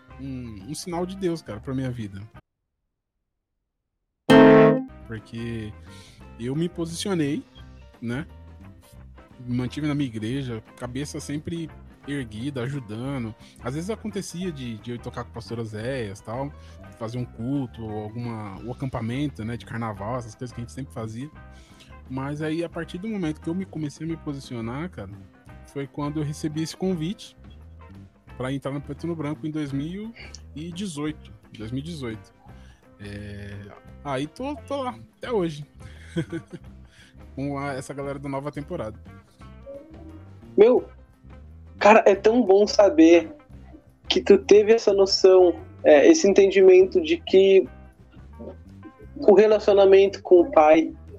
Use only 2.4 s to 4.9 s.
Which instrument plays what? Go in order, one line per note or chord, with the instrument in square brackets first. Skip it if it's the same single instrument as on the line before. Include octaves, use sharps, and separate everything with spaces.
[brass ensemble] D#3 A3 [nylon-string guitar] C4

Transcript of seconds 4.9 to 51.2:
porque eu me posicionei, né? Mantive na minha igreja, cabeça sempre erguida, ajudando. Às vezes acontecia de, de eu tocar com o pastor tal, fazer um culto, alguma, o acampamento, né, de carnaval, essas coisas que a gente sempre fazia. Mas aí, a partir do momento que eu me comecei a me posicionar, cara, foi quando eu recebi esse convite para entrar no Preto no Branco em 2018. 2018. É... Aí tô, tô lá, até hoje. Com essa galera da nova temporada. Meu, cara, é tão bom saber que tu teve essa noção, é, esse entendimento de que o relacionamento com o pai